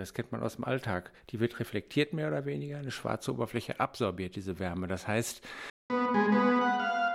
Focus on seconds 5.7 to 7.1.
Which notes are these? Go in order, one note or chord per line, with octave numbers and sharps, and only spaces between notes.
B3
G#3
B3
F#5
F5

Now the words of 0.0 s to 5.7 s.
Das kennt man aus dem Alltag. Die wird reflektiert mehr oder weniger. Eine schwarze Oberfläche absorbiert diese Wärme. Das heißt,